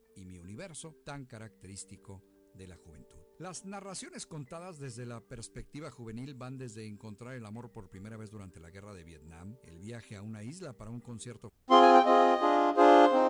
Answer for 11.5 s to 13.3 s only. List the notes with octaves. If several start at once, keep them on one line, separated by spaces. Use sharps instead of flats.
C4 F4 G#4 C6
G#5
G5
C4 F4 G#4 D#5
D4 F4 G#4
D4 F4 G#4 C5
C4 D#4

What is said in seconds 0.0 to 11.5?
y mi universo tan característico de la juventud. Las narraciones contadas desde la perspectiva juvenil van desde encontrar el amor por primera vez durante la guerra de Vietnam, el viaje a una isla para un concierto